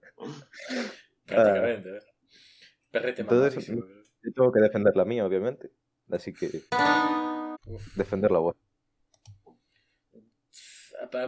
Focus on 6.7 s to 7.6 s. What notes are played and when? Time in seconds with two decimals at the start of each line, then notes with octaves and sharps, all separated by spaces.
6.72 B3
6.79 D4
6.85 D#4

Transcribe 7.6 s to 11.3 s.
Uf. defender la voz. Para